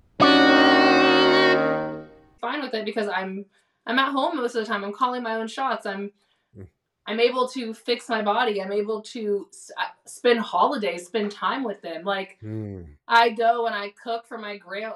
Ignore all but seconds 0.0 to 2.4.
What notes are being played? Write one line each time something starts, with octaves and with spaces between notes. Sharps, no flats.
D#2 D#3 C#4 D4 F#4 D5